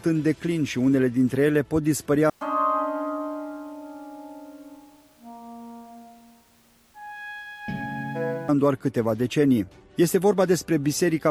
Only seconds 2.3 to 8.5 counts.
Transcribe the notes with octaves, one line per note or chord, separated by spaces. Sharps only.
C#4 D4 C5 D#5
A#3
G#5
C#3 F#3 A3
E3